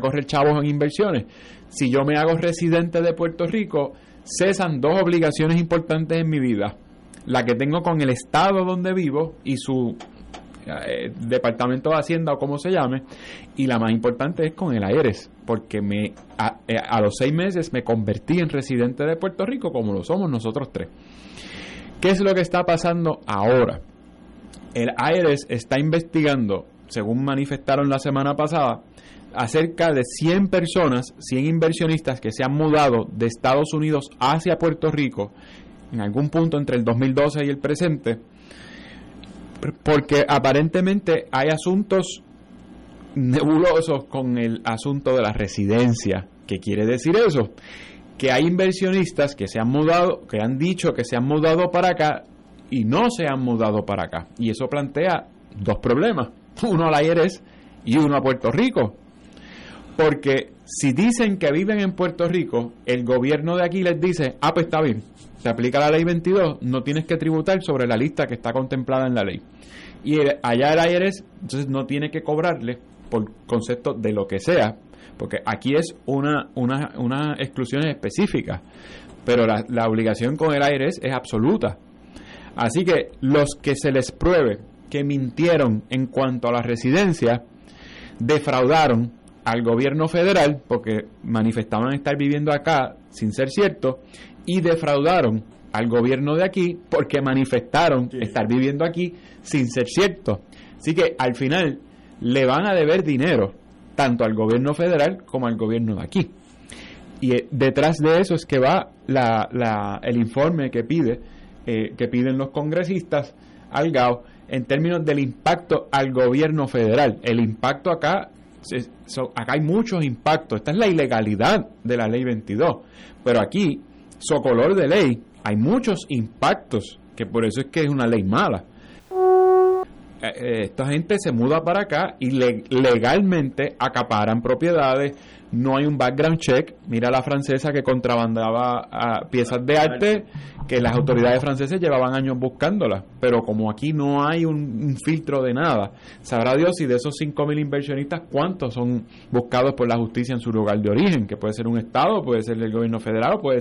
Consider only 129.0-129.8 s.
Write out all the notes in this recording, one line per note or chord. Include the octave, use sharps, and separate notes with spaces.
F#4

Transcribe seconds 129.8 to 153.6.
Eh, eh, esta gente se muda para acá y le- legalmente acaparan propiedades, no hay un background check. Mira la francesa que contrabandaba ah, piezas de arte que las autoridades francesas llevaban años buscándolas, pero como aquí no hay un, filtro de nada, sabrá Dios si de esos 5.000 inversionistas cuántos son buscados por la justicia en su lugar de origen, que puede ser un estado, puede ser el gobierno federal, puede